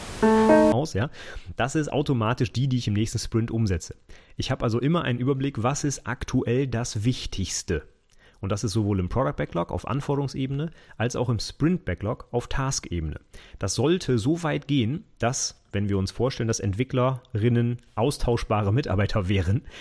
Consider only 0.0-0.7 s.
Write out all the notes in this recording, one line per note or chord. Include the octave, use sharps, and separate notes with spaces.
A3
D#4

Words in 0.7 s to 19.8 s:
aus, ja, das ist automatisch die, die ich im nächsten Sprint umsetze. Ich habe also immer einen Überblick, was ist aktuell das Wichtigste. Und das ist sowohl im Product Backlog auf Anforderungsebene als auch im Sprint Backlog auf Task-Ebene. Das sollte so weit gehen, dass, wenn wir uns vorstellen, dass Entwicklerinnen austauschbare Mitarbeiter wären,